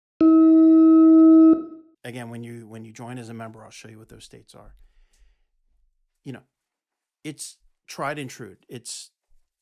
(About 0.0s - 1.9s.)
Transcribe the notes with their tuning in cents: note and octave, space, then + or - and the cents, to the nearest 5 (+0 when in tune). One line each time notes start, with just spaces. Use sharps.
E4 -45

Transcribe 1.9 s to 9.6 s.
again, when you when you join as a member, I'll show you what those states are. You know, it's tried and true. It's